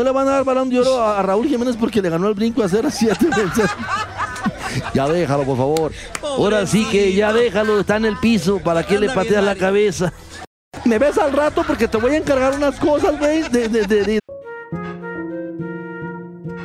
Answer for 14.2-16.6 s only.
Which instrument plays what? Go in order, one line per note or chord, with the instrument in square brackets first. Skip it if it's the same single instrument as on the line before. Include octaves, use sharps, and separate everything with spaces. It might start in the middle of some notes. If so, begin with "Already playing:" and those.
[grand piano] C#5
[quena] A#4
[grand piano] F3 [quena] G#4
[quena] A#4
[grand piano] E4
[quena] C5
[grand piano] F3 [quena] A#4
[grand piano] F3
[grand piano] F3 [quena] A#4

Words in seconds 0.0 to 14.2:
le van a dar balón de oro a, Raúl Jiménez porque le ganó el brinco a 0-7. Ya déjalo, por favor. Ahora sí que ya déjalo, está en el piso. ¿Para qué le pateas la cabeza? Me ves al rato porque te voy a encargar unas cosas, güey, de, de, de,